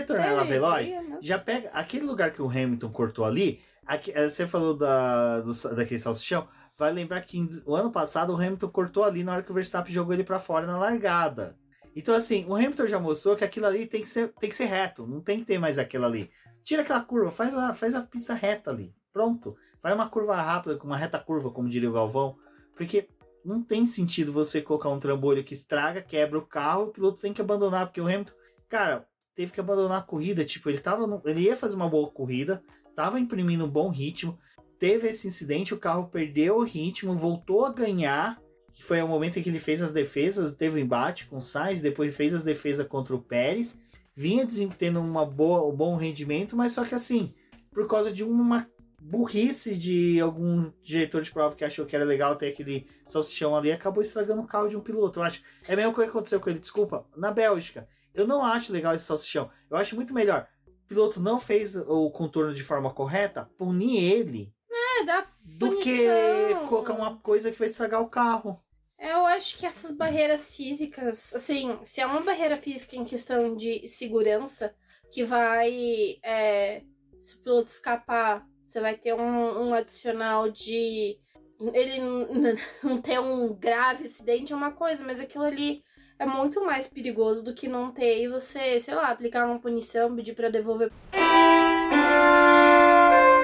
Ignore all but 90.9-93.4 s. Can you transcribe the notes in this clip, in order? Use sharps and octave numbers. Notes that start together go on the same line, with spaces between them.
E4 G4
D4 F4
C5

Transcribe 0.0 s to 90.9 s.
tornar ela veloz? né? Já pega aquele lugar que o Hamilton cortou ali. aqui- eh, você falou da, do, daquele salsichão. Vai lembrar que o ano passado o Hamilton cortou ali na hora que o Verstappen jogou ele pra fora na largada. Então, assim, o Hamilton já mostrou que aquilo ali tem que ser, tem que ser reto, não tem que ter mais aquilo ali. Tira aquela curva, faz, faz a pista reta ali. Pronto. Faz uma curva rápida, uma reta curva, como diria o Galvão. Porque não tem sentido você colocar um trambolho que estraga, quebra o carro, o piloto tem que abandonar, porque o Hamilton, cara, teve que abandonar a corrida. Tipo, ele tava. no- ele ia fazer uma boa corrida, tava imprimindo um bom ritmo. Teve esse incidente, o carro perdeu o ritmo, voltou a ganhar. Que foi o momento em que ele fez as defesas, teve um embate com o Sainz, depois fez as defesas contra o Pérez. Vinha tendo uma boa, um bom rendimento, mas só que assim, por causa de uma burrice de algum diretor de prova que achou que era legal ter aquele salsichão ali, acabou estragando o carro de um piloto. Eu acho. É a mesma coisa que aconteceu com ele, desculpa, na Bélgica. Eu não acho legal esse salsichão. Eu acho muito melhor. O piloto não fez o contorno de forma correta, punir ele É, dá do que Punição. colocar uma coisa que vai estragar o carro. Eu acho que essas barreiras físicas, assim, se é uma barreira física em questão de segurança, que vai. é, se o piloto escapar, você vai ter um, um adicional de. Ele não ter um grave acidente é uma coisa, mas aquilo ali é muito mais perigoso do que não ter e você, sei lá, aplicar uma punição, pedir pra devolver